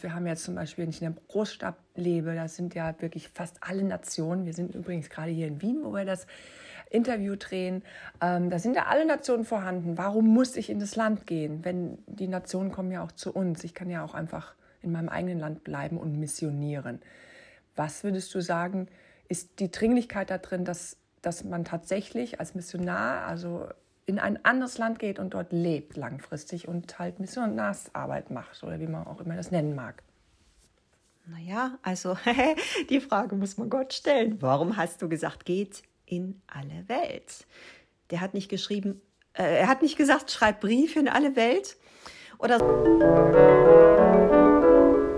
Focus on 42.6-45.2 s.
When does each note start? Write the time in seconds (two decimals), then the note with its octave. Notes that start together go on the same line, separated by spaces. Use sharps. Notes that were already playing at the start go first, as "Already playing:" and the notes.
Already playing: B2 D3
42.69 A4
42.85 E4
43.00 C#3 E3 D5
43.17 A4
43.33 D3 F#3 B4
43.49 F#4
43.65 E3 G#3 B4
43.81 G#4
43.97 F#3 A3 D5
44.13 G#4
44.29 B3 D4 D5
44.46 G#4
44.61 C#4 E4 B4
44.78 F#4
44.94 G#4